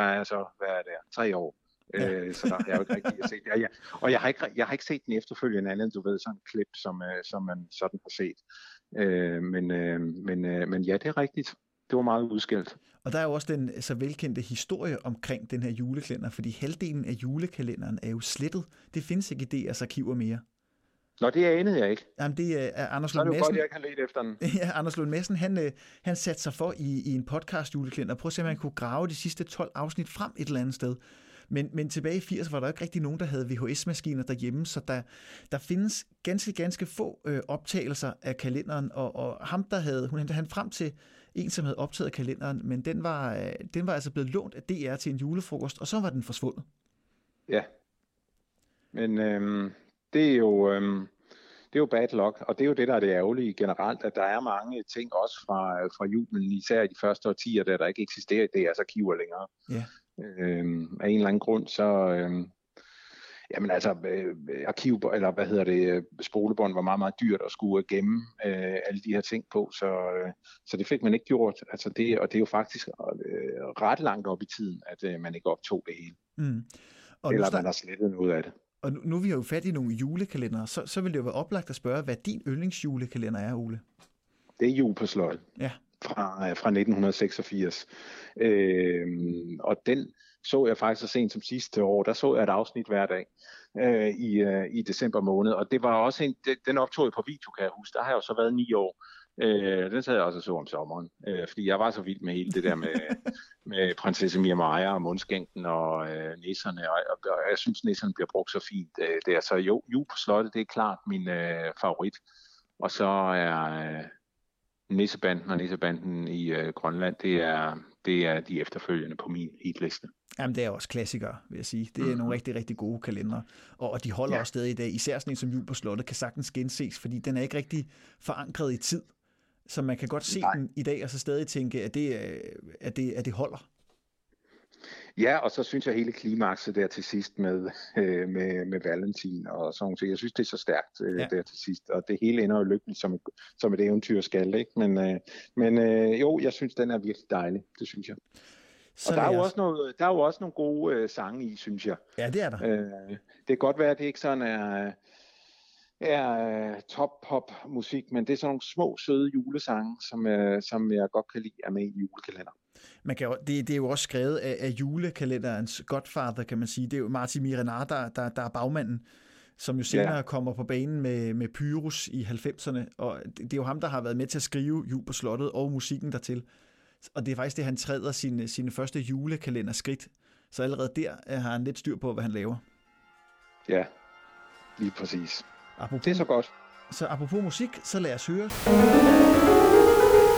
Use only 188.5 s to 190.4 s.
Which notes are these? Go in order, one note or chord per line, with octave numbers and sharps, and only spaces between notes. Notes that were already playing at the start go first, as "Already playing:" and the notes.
G#3 A#3
A3 B3
C4 D4
C#4 D#4
C#4 D#4
D4 E4
F#4 G#4
G4 A4
G#4 A#4
G#4 A#4
A4 B4
G#4 A#4